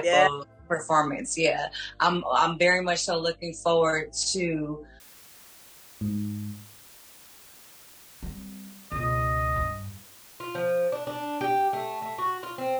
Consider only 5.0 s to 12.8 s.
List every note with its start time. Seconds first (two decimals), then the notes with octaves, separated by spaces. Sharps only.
6.01 G#2
8.23 G3 C4
8.92 C#2 B2 D#5
9.56 G2
10.40 F4
10.55 F3
10.92 D4
11.07 D4
11.41 G4
11.73 A3
12.02 A3
12.18 F#4
12.43 F4
12.58 C4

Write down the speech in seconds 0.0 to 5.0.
Yeah. of performance. Yeah, I'm I'm very much so looking forward to